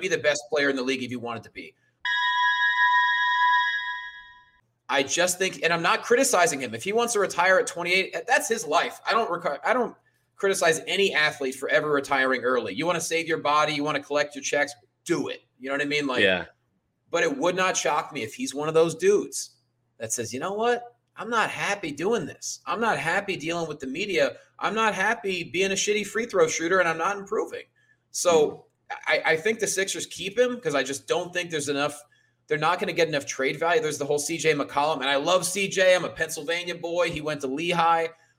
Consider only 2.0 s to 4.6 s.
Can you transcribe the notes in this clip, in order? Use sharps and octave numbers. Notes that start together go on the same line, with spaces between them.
B5 G#6 A#6